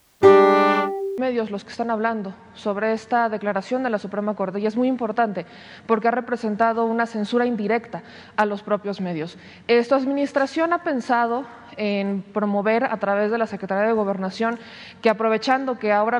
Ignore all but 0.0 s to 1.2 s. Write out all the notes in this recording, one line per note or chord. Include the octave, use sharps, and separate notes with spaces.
G3 G#3 D4 G4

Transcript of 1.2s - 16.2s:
medios los que están hablando sobre esta declaración de la Suprema Corte y es muy importante porque ha representado una censura indirecta a los propios medios. Esta administración ha pensado en promover a través de la Secretaría de Gobernación que aprovechando que ahora